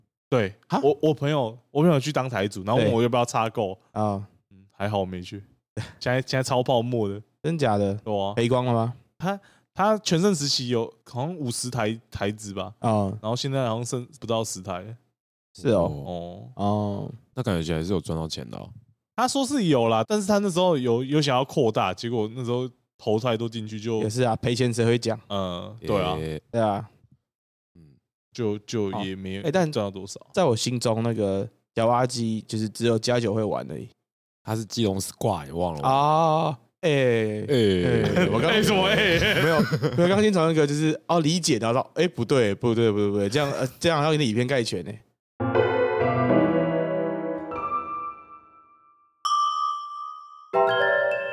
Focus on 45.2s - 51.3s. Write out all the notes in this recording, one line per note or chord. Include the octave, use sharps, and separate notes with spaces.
A#2 C4
F#4 A4 B4 C5
C#2 B2 E5 F5 D6
E3 G3 D#4 E4 B4 C#5
D6 E6
D6 D#6
G4 B4 E5 G5 A#5 C6
F6 G#6 G7
C#5 D5 A6
E7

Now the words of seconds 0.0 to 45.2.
对，我我朋友，我朋友去当台主，然后问我要不要插购啊？嗯，还好我没去。现在现在超泡沫的，真假的？哇，赔光了吗？他。他全盛时期有好像五十台台子吧，啊，然后现在好像剩不到十台，是哦，哦哦，那感觉起来是有赚到钱的。他说是有啦，但是他那时候有有想要扩大，结果那时候投太多进去就也是啊，赔钱谁会讲？嗯，对啊，对啊，嗯，就就也没有，哎，但赚到多少？在我心中，那个夹娃娃机就是只有加九会玩而已。他是基隆 squad，你忘了啊？哎哎，我刚什么？哎， 没有，没有。刚先从那个就是哦，理解，然后说，哎，不对，不对，不对，不对，这样呃，这样要给你以偏概全呢，